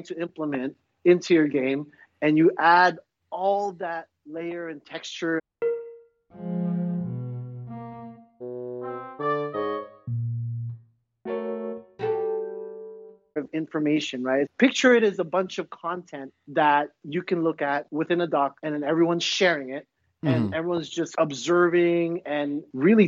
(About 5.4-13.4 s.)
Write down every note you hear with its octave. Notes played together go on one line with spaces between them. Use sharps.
A#4
F3 G#3
B2
A#3
B2
C4
D3 D5
G#2 C#5 D#5
A#2
A3 F#4 A#4 C#5
G3 F#4 A4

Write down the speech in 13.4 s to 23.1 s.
of information, right? Picture it as a bunch of content that you can look at within a doc and then everyone's sharing it and Mhm. everyone's just observing and really